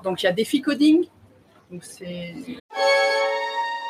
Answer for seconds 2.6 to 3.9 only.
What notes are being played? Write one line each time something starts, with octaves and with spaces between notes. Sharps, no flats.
A4 C#5 G5 C#6 G#6 C#7
A#5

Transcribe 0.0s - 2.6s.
Donc, il y a Défi Coding. Donc, c'est.